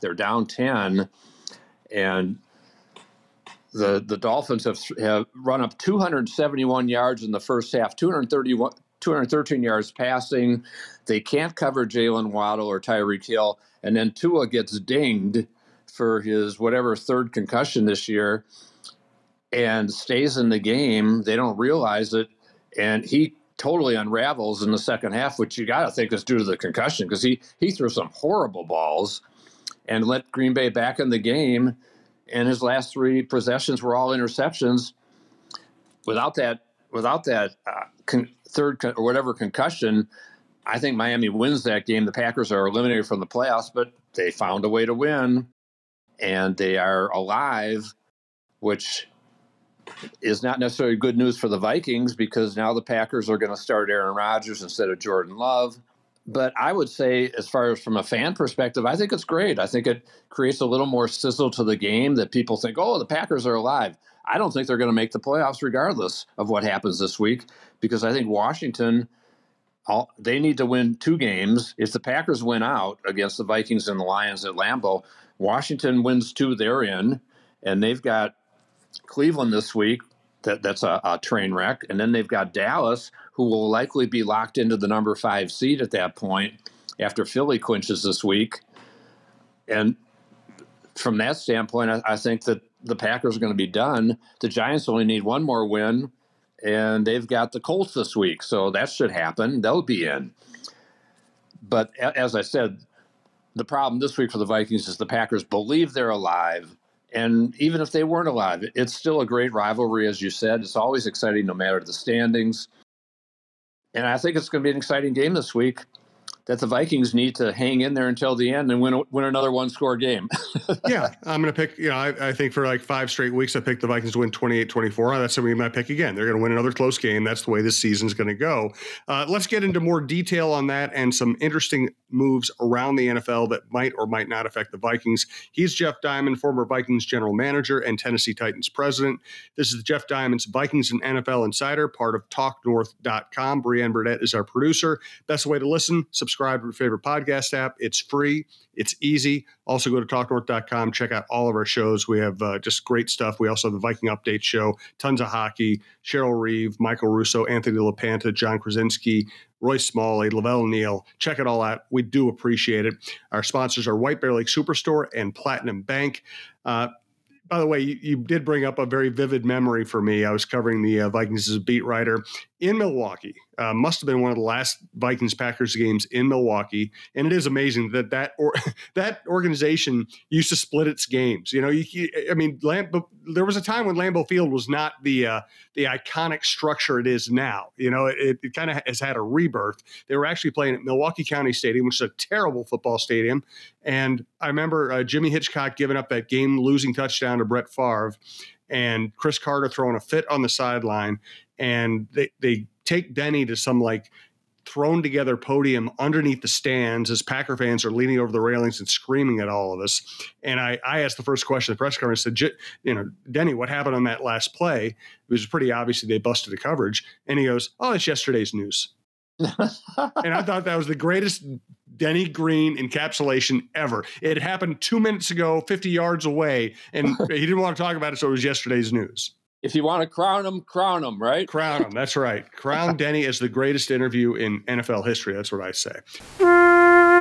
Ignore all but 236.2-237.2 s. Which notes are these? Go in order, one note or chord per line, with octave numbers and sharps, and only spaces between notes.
G4
F4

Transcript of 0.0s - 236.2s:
They're down 10. And the, the Dolphins have, have run up 271 yards in the first half, 231, 213 yards passing. They can't cover Jaylen Waddle or Tyreek Hill. And then Tua gets dinged for his whatever third concussion this year and stays in the game. They don't realize it, and he totally unravels in the second half, which you got to think is due to the concussion because he he threw some horrible balls and let Green Bay back in the game. And his last three possessions were all interceptions. Without that, without that uh, con- third con- or whatever concussion, I think Miami wins that game. The Packers are eliminated from the playoffs, but they found a way to win, and they are alive, which is not necessarily good news for the Vikings because now the Packers are going to start Aaron Rodgers instead of Jordan Love. But I would say, as far as from a fan perspective, I think it's great. I think it creates a little more sizzle to the game that people think, oh, the Packers are alive. I don't think they're going to make the playoffs regardless of what happens this week because I think Washington, all, they need to win two games. If the Packers win out against the Vikings and the Lions at Lambeau, Washington wins two, they're in, and they've got Cleveland this week. That, that's a, a train wreck. And then they've got Dallas, who will likely be locked into the number five seed at that point after Philly clinches this week. And from that standpoint, I, I think that the Packers are going to be done. The Giants only need one more win, and they've got the Colts this week, so that should happen. They'll be in. But as I said, the problem this week for the Vikings is the Packers believe they're alive. And even if they weren't alive, it's still a great rivalry, as you said. It's always exciting no matter the standings. And I think it's going to be an exciting game this week that the Vikings need to hang in there until the end and win win another one score game. yeah, I'm going to pick, you know, I, I, think for like five straight weeks, I picked the Vikings to win 28 24. That's something I pick again. They're going to win another close game. That's the way this season's going to go. Uh, let's get into more detail on that and some interesting moves around the NFL that might or might not affect the Vikings. He's Jeff Diamond, former Vikings general manager and Tennessee Titans president. This is Jeff Diamond's Vikings and NFL Insider, part of TalkNorth.com. Brienne Burdett is our producer. Best way to listen, subscribe to your favorite podcast app. It's free, it's easy. Also, go to TalkNorth.com, check out all of our shows. We have uh, just great stuff. We also have the Viking Update Show, tons of hockey, Cheryl Reeve, Michael Russo, Anthony LaPanta, Jon Krawczynski, Roy Smalley, La Velle Neal. Check it all out. We do appreciate it. Our sponsors are White Bear Lake Superstore and Platinum Bank. Uh, by the way, you, you, did bring up a very vivid memory for me. I was covering the uh, Vikings as a beat writer in Milwaukee. Uh, must have been one of the last Vikings Packers games in Milwaukee, and it is amazing that that or, that organization used to split its games. You know, you, you, I mean, there was a time when Lambeau Field was not the uh, the iconic structure it is now. You know, it, it kind of has had a rebirth. They were actually playing at Milwaukee County Stadium, which is a terrible football stadium, and I remember uh, Jimmy Hitchcock giving up that game losing touchdown to Brett Favre and Cris Carter throwing a fit on the sideline and they they take Denny to some like thrown together podium underneath the stands as Packer fans are leaning over the railings and screaming at all of us. And I, I asked the first question at the press conference, said, you know, Denny, what happened on that last play? It was pretty obviously they busted the coverage. And he goes, oh, it's yesterday's news. and I thought that was the greatest Denny Green encapsulation ever. It happened two minutes ago, 50 yards away, and he didn't want to talk about it, so it was yesterday's news if you want to crown him, crown him, right? Crown him. That's right. Crown Denny as the greatest interview in NFL history. That's what I say.